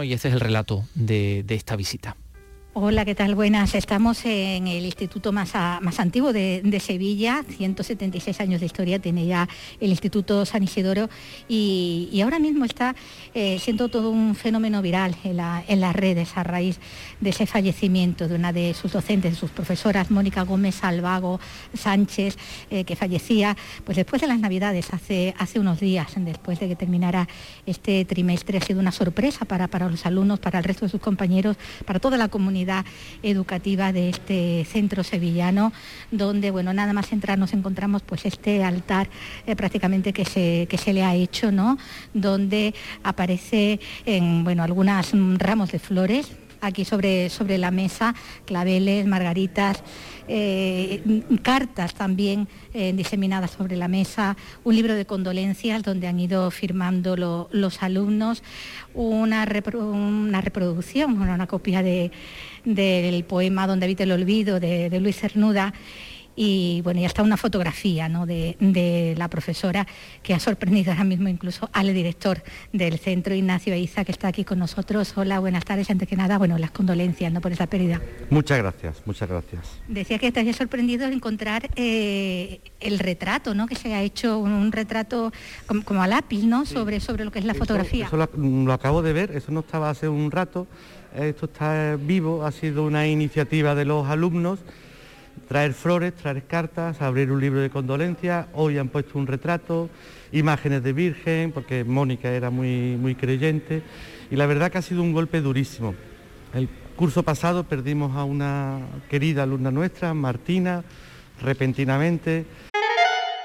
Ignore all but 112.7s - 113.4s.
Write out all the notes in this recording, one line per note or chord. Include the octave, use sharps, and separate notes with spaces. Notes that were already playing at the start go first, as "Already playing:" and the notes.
G#4
A4
A#4
F5
F#5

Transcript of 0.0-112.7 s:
Y este es el relato de esta visita. Hola, ¿qué tal? Buenas. Estamos en el instituto más, más antiguo de, Sevilla, 176 años de historia tiene ya el Instituto San Isidoro y, ahora mismo está eh, siendo todo un fenómeno viral en, las redes a raíz de ese fallecimiento de una de sus docentes, de sus profesoras, Mónica Gómez Salvago Sánchez, eh, que fallecía pues después de las Navidades, hace, hace unos días, después de que terminara este trimestre. Ha sido una sorpresa para, para los alumnos, para el resto de sus compañeros, para toda la comunidad educativa de este centro sevillano, donde bueno, nada más entrar nos encontramos pues este altar eh, prácticamente que se, que se le ha hecho, ¿no? Donde aparece en bueno, algunos ramos de flores aquí sobre, sobre la mesa, claveles, margaritas, eh, cartas también eh, diseminadas sobre la mesa, un libro de condolencias donde han ido firmando los alumnos, una, una reproducción, una, copia del poema Donde habita el olvido de, de Luis Cernuda y bueno, y hasta una fotografía de, la profesora que ha sorprendido ahora mismo incluso al director del centro, Ignacio Eiza, que está aquí con nosotros. Hola, buenas tardes. Antes que nada, bueno, las condolencias ¿no? por esa pérdida. Muchas gracias, muchas gracias. Decía que te había sorprendido encontrar eh, el retrato, ¿no? que se ha hecho un, retrato como, a lápiz ¿no? sobre, sobre lo que es la fotografía. Eso lo acabo de ver, eso no estaba hace un rato, esto está vivo, ha sido una iniciativa de los alumnos traer flores, traer cartas, abrir un libro de condolencias, hoy han puesto un retrato, imágenes de Virgen, porque Mónica era muy, muy creyente, y la verdad que ha sido un golpe durísimo. El curso pasado perdimos a una querida alumna nuestra, Martina, repentinamente.